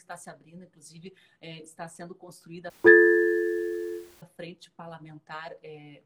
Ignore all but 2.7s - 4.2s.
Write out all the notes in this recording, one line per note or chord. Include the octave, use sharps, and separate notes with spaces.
F4 A4 G#6 A6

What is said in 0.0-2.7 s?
está se abrindo, inclusive é, está sendo construída